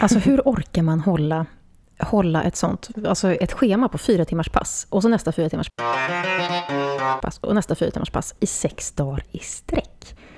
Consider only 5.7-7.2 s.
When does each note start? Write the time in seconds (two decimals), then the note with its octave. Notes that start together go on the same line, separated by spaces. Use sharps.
5.79 A#2
5.93 C3
6.08 F3
6.23 F#3
6.38 F3
6.49 F3
6.69 C#3
6.98 C3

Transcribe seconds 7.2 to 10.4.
pass och nästa fyra timmars pass i sex dagar i sträck.